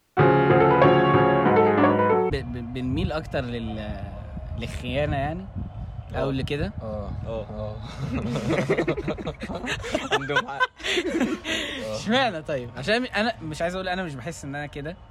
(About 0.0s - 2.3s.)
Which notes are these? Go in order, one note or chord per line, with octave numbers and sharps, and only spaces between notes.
D2 C#3 F3 F#4
D2 C#3 F3 G#4
A4
B4
D2 C#3 F3 C#5
D2 C#3 F3
G#2 F#3 B4
A4
G#4
G#2 F#3 D4
C#5
B4
B4
F#3 A4